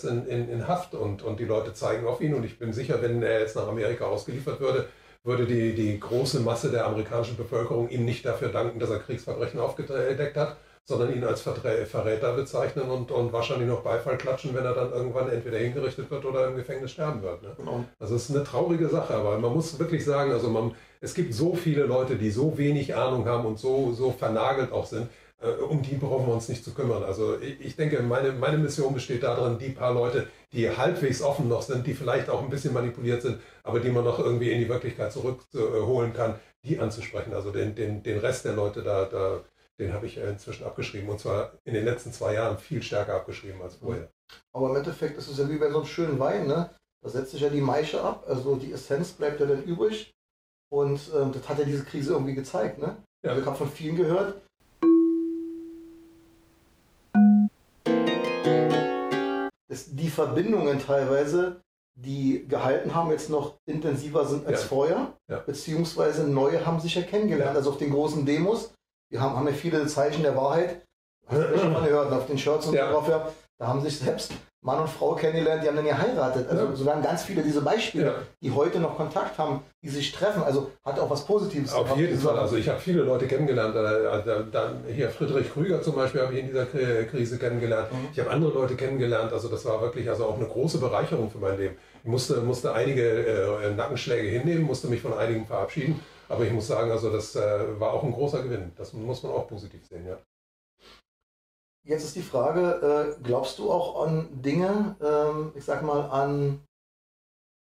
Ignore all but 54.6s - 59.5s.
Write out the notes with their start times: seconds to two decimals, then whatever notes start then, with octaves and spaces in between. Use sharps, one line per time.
54.83 E4
57.15 G#3
57.86 E3 A#3 C4 A4
58.06 F3 D#5 A#5
58.24 G#5 C6
58.44 B2 D#3 F#4
58.70 C#4 F#4 A4 C#5
59.11 C#4 G4 F5